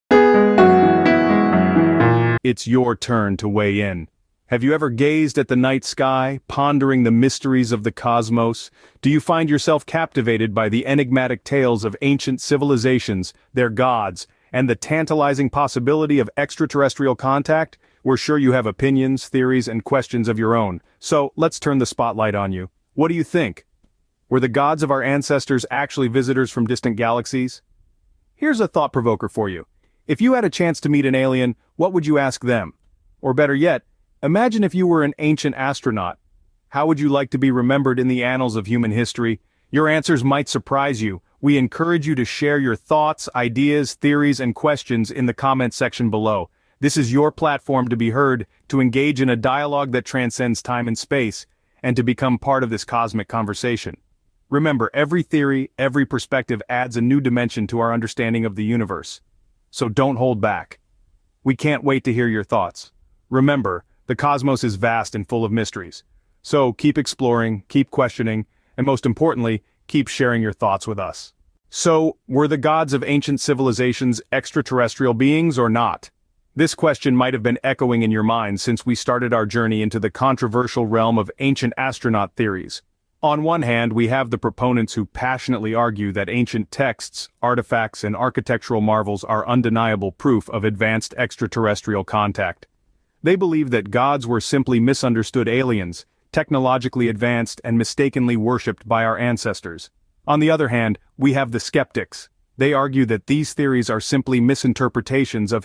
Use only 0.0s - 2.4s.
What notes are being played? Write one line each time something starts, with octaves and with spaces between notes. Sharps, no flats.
B3 G#4
G#3
F#2 F#4
E3
B3 E4
G#3
F#2
E3
A#2